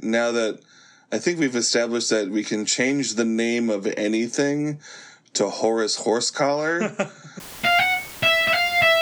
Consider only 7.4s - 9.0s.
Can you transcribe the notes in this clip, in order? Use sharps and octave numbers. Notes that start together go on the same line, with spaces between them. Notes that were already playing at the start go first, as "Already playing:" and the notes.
F5
F#5
E5
E5
F5
E5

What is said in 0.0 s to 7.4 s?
Now that I think we've established that we can change the name of anything to Horace Horsecollar,